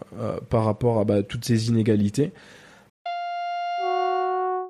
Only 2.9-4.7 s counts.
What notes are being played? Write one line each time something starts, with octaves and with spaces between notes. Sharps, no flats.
F5
F#4